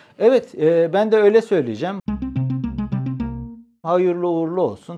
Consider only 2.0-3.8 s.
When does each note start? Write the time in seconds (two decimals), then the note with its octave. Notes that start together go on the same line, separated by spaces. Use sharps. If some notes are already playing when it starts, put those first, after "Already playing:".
2.08 C2 G#3
2.22 C4
2.36 C3 C4
2.50 C4
2.64 C2 A#3
2.78 G#3
2.92 C3 G3
3.06 C4
3.20 C2 A#3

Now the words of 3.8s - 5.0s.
Hayırlı uğurlu olsun.